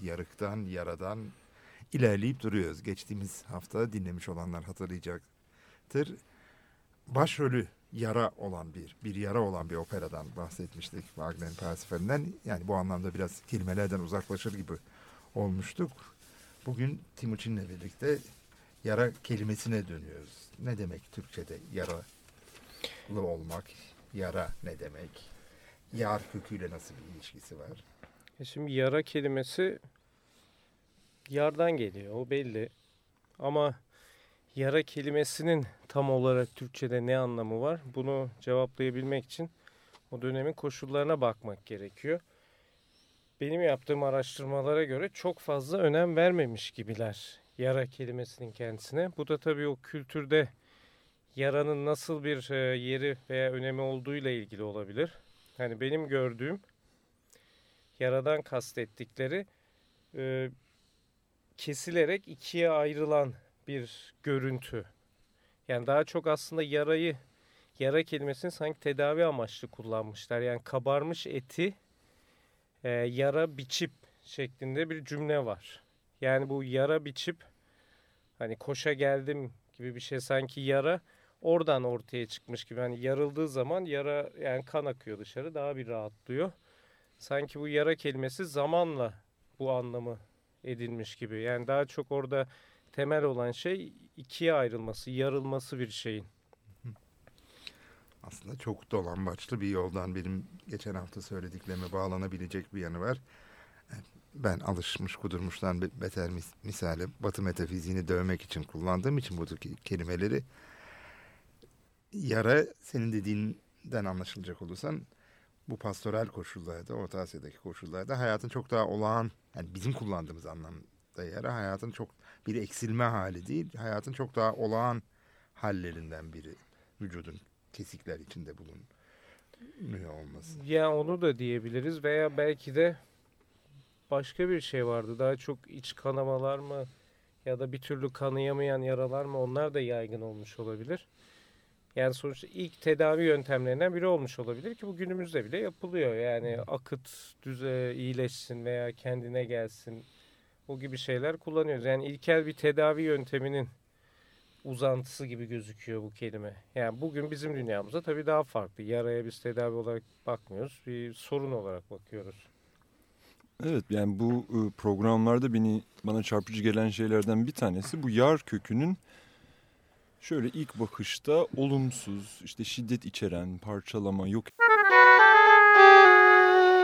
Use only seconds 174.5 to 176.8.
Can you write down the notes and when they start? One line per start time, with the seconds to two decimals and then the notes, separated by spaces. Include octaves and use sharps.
174.61 A#4
174.69 A4
174.77 G#4
174.83 G4
174.91 F#4 B4
175.05 F#4
175.19 G4 A4
175.34 G#4
175.48 G#4
175.76 G4
176.04 F#4